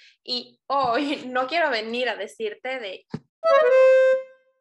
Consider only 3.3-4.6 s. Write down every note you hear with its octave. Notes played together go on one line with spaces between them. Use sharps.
E5
C#5
D#5
B4
C5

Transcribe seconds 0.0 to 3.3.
Y hoy no quiero venir a decirte de,